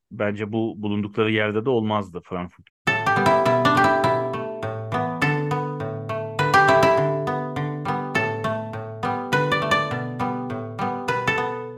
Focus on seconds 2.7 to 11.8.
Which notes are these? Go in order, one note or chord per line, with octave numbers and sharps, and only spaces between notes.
A2 A4
G4
G3 B3
E4
B2 E4
D4
A3 G4
E4
B2 E4
A3
A2
E3 B3
D3 A4
B3
A2
A3
D3 B4
G4
A3 E4
E4
D3
B3
D3
G3 B3
A2 A4
A3
A2
G3 B3
D3 B4
D5
A3
D5
B2
G3 B3
A2
G3 B3
B2 B4
A4
B3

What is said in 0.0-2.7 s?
bence bu bulundukları yerde de olmazdı. Frankfurt